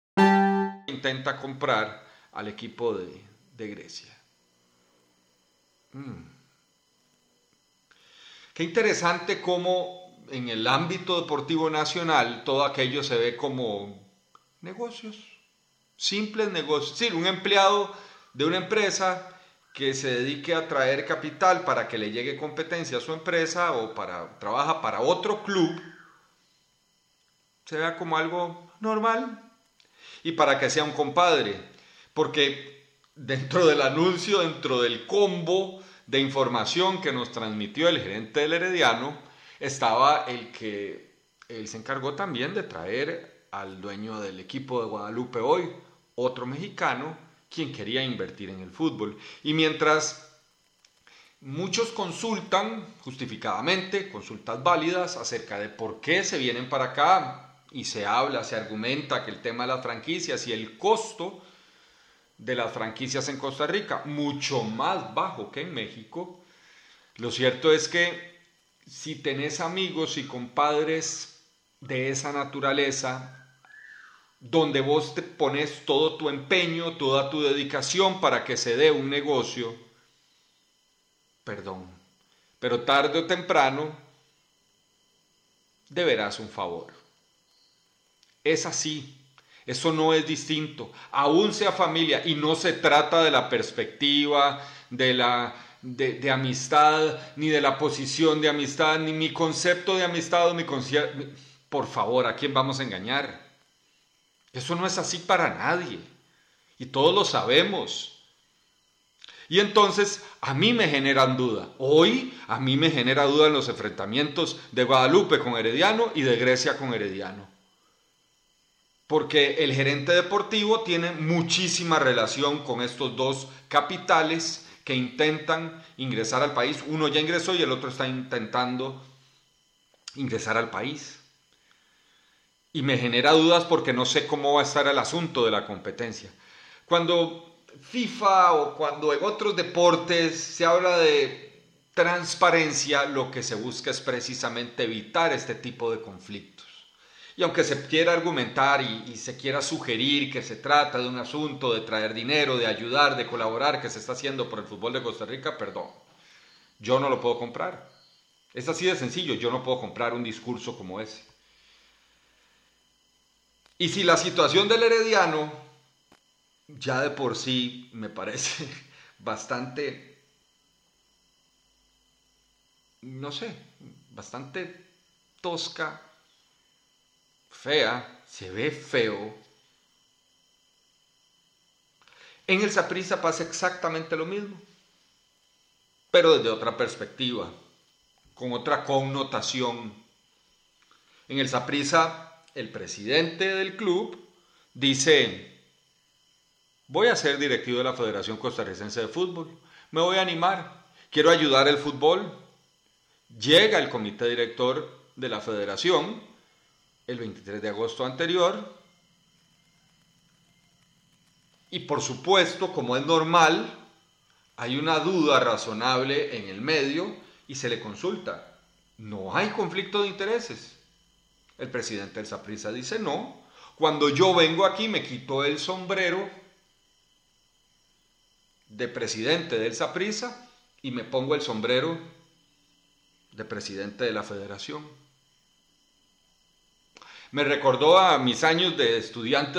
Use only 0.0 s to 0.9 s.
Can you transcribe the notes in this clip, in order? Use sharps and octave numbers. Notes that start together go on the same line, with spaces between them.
G3 G4 A5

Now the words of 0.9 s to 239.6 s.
intenta comprar al equipo de, Grecia. Mm. Qué interesante cómo en el ámbito deportivo nacional todo aquello se ve como negocios, simples negocios. Sí, un empleado de una empresa que se dedique a traer capital para que le llegue competencia a su empresa o para trabaja para otro club se vea como algo normal y para que sea un compadre, porque dentro del anuncio, dentro del combo de información que nos transmitió el gerente del Herediano, estaba el que él se encargó también de traer al dueño del equipo de Guadalupe hoy, otro mexicano, quien quería invertir en el fútbol. Y mientras muchos consultan justificadamente, consultas válidas acerca de por qué se vienen para acá, y se habla, se argumenta que el tema de las franquicias y el costo de las franquicias en Costa Rica, mucho más bajo que en México, lo cierto es que si tenés amigos y compadres de esa naturaleza, donde vos te pones todo tu empeño, toda tu dedicación para que se dé un negocio, perdón, pero tarde o temprano deberás un favor. Es así, eso no es distinto, aún sea familia, y no se trata de la perspectiva, de la de, amistad, ni de la posición de amistad, ni mi concepto de amistad, mi por favor, ¿a quién vamos a engañar? Eso no es así para nadie. Y todos lo sabemos. Y entonces a mí me generan duda. Hoy a mí me genera duda en los enfrentamientos de Guadalupe con Herediano y de Grecia con Herediano. Porque el gerente deportivo tiene muchísima relación con estos dos capitales que intentan ingresar al país. Uno ya ingresó y el otro está intentando ingresar al país y me genera dudas porque no sé cómo va a estar el asunto de la competencia. Cuando FIFA o cuando en otros deportes se habla de transparencia, lo que se busca es precisamente evitar este tipo de conflictos. Y aunque se quiera argumentar y, se quiera sugerir que se trata de un asunto de traer dinero, de ayudar, de colaborar, que se está haciendo por el fútbol de Costa Rica, perdón, yo no lo puedo comprar. Es así de sencillo, yo no puedo comprar un discurso como ese. Y si la situación del herediano ya de por sí me parece bastante, no sé, bastante tosca, fea, se ve feo. En el Saprisa pasa exactamente lo mismo, pero desde otra perspectiva, con otra connotación. En el Saprisa el presidente del club dice, voy a ser directivo de la Federación Costarricense de Fútbol, me voy a animar, quiero ayudar el fútbol. Llega el comité director de la federación el 23 de agosto anterior y por supuesto, como es normal, hay una duda razonable en el medio y se le consulta. No hay conflicto de intereses. El presidente del Saprisa dice no. Cuando yo vengo aquí me quito el sombrero de presidente del Saprisa y me pongo el sombrero de presidente de la federación. Me recordó a mis años de estudiante